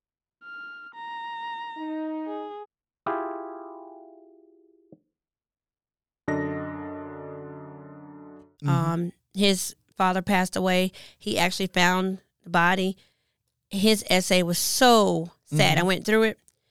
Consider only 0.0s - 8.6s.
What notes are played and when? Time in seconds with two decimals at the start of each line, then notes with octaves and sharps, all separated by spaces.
0.44 F6
0.95 A#5
1.77 D#4
2.27 G#4
3.06 E4 F4 G4 G#4
6.28 F#2 D3 D4 A4 D#5 A#6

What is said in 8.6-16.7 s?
Mhm. Um, his father passed away. He actually found the body. His essay was so sad. Mhm. I went through it.